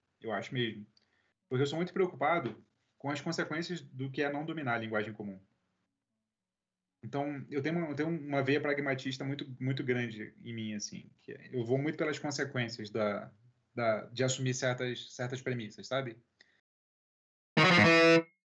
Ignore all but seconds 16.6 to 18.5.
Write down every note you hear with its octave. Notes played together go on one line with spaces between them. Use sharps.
D#3
F#3
F3
G#2
E3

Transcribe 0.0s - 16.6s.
eu acho mesmo porque eu sou muito preocupado com as consequências do que é não dominar a linguagem comum então eu tenho uma, eu tenho uma veia pragmatista muito muito grande em mim assim que é, eu vou muito pelas consequências da, da de assumir certas certas premissas sabe